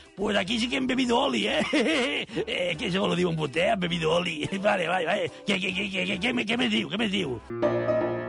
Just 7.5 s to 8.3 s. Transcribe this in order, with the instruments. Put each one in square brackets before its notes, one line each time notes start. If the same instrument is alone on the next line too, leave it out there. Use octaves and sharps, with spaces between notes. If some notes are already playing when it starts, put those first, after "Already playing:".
Already playing: [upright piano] A#2
A#1 D5
D#5
A#1